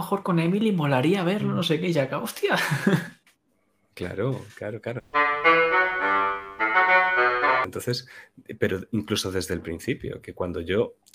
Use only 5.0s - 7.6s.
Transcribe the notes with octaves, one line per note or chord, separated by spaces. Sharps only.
D3
E3
F#3
G2
A2
F#3
F#3
B2
D3
C3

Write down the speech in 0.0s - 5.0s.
mejor con Emily molaría verlo, no sé qué, y ya acá, hostia. Claro, claro, claro.